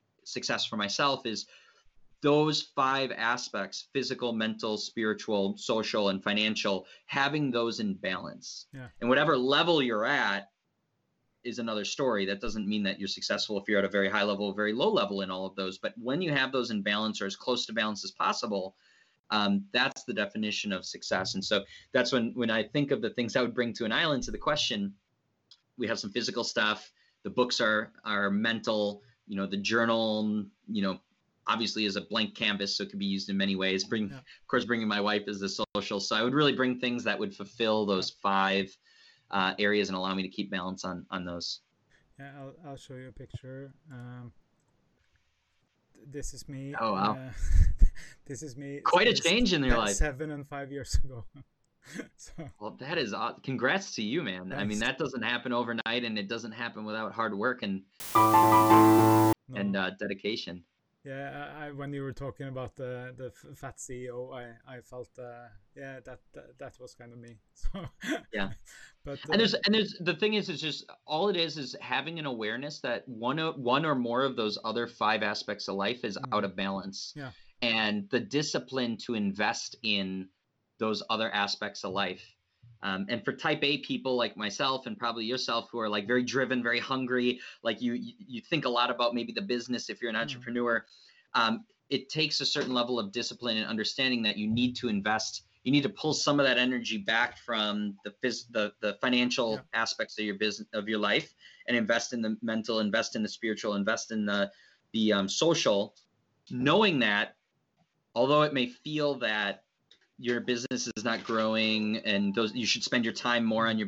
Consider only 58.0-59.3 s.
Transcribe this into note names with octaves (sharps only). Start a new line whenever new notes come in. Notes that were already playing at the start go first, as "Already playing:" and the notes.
A2 B5 D6
A5 C6
A2
B5 D6
A2 A5 C6
A2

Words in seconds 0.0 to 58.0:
success for myself is those five aspects physical mental spiritual social and financial having those in balance. Yeah. and whatever level you're at is another story. That doesn't mean that you're successful if you're at a very high level very low level in all of those. But when you have those in balance or as close to balance as possible um, that's the definition of success. And so that's when when I think of the things I would bring to an island to the question. We have some physical stuff. The books are are mental. You know, the journal. You know, obviously is a blank canvas, so it can be used in many ways. Bring, yeah. of course, bringing my wife is the social. So I would really bring things that would fulfill those five uh, areas and allow me to keep balance on on those. Yeah, I'll, I'll show you a picture. Um, this is me. Oh wow. Uh, this is me. Quite a change in your life. Seven and five years ago. so. Well, that is congrats to you, man. Thanks. I mean, that doesn't happen overnight, and it doesn't happen without hard work and